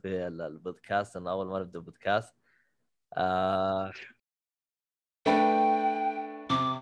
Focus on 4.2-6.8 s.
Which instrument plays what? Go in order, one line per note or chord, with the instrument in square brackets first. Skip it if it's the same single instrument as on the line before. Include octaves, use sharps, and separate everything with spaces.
[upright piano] A3 D4 B4 [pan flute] G5
[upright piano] C3 [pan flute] D6